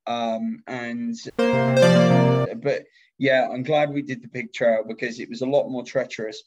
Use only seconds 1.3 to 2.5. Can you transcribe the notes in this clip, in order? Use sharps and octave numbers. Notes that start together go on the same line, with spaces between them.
A#3 C5
C3
C3
C5
F3 D5
A#3
C3
C3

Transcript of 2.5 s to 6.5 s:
but yeah, I'm glad we did the Pyg trail because it was a lot more treacherous,